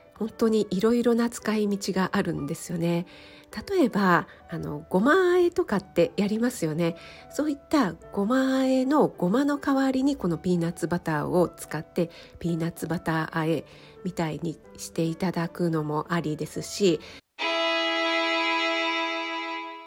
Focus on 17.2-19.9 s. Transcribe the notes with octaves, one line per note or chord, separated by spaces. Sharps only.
E4 G#4